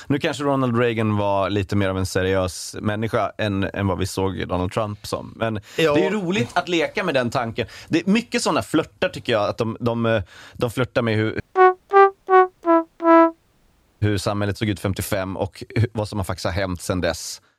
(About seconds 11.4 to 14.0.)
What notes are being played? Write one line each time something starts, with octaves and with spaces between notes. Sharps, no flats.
F#4
G4
F#4
E4
E4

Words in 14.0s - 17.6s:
hur samhället såg ut 55 och hur, vad som har faktiskt har hänt sedan dess.